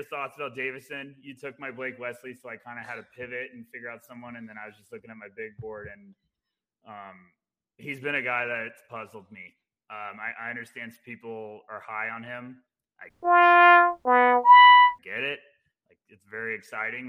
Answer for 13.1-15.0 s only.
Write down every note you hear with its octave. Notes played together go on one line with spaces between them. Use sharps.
F4
B3
B5